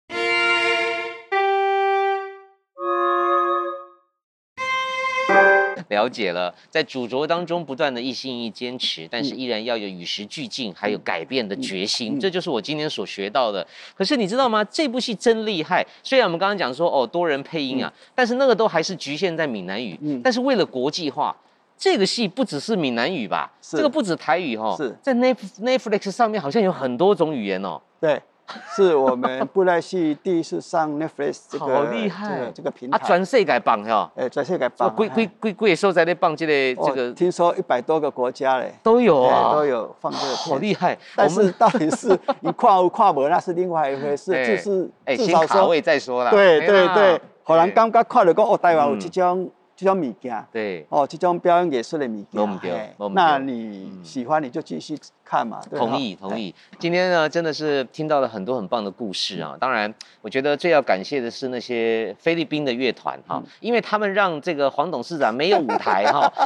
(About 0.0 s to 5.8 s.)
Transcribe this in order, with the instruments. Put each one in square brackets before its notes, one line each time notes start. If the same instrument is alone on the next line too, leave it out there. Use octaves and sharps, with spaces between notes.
[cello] F4 A#4
[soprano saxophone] G4
[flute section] F4 C#5 C#6 D#6
[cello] C5
[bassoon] G3 [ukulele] G4 G#4